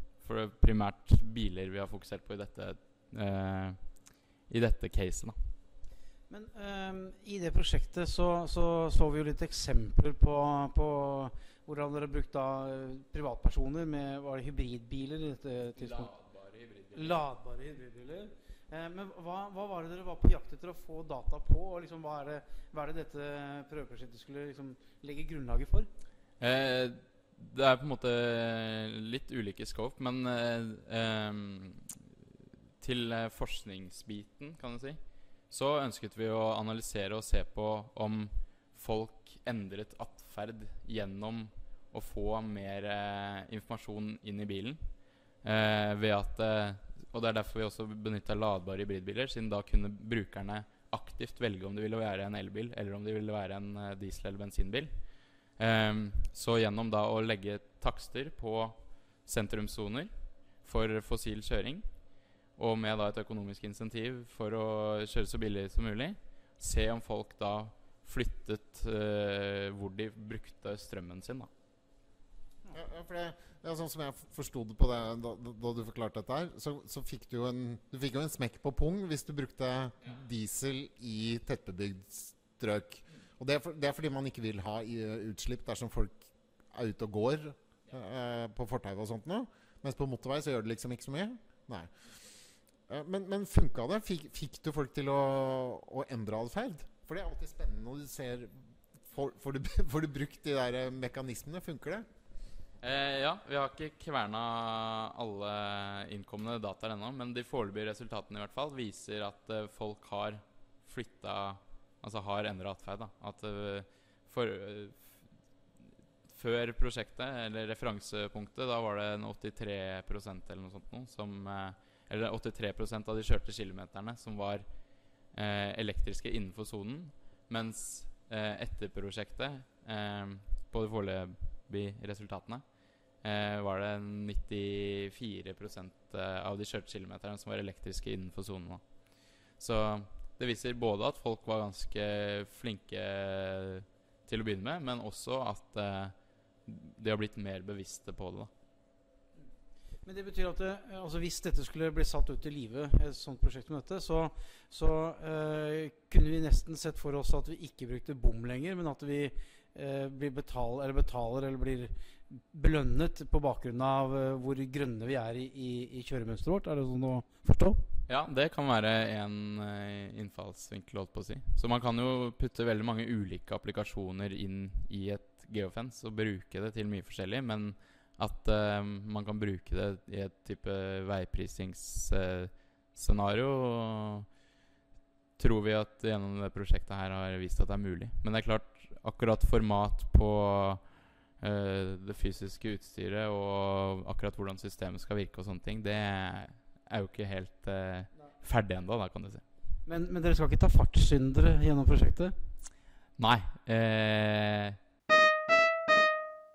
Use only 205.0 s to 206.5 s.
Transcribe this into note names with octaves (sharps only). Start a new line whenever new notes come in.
D#5
E5
D#5